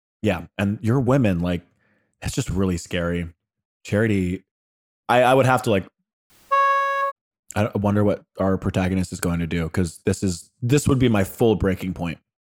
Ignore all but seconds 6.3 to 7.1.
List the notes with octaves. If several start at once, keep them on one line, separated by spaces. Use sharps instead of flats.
C#5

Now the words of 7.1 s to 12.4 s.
I wonder what our protagonist is going to do because this is this would be my full breaking point.